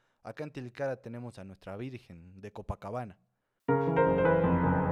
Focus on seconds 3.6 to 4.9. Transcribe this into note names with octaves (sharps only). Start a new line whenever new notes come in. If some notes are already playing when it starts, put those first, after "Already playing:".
C#3 A#4
E3
A#4 C5
F#1
C5
E3 B4
F2
F#1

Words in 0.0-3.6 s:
acá en Tilcara tenemos a nuestra Virgen de Copacabana,